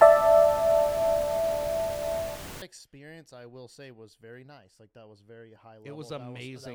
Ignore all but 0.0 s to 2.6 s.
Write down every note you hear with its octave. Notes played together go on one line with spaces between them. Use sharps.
D5 E5 A5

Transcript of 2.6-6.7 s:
experience, I will say, was very nice. Like that was very high level. It was That amazing.